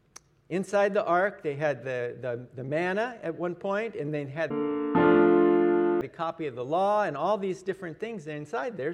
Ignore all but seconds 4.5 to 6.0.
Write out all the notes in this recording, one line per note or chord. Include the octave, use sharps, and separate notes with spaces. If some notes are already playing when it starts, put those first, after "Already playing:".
Already playing: D3 A#3
F3 A3 D4 F4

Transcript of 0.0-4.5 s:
inside the ark, they had the, the, the manna at one point, and they had